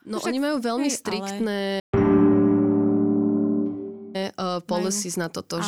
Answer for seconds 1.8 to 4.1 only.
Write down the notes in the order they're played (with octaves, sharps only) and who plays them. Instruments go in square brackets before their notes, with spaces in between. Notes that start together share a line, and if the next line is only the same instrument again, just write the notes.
[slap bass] A2 F#3 G#3 [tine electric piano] D4 G4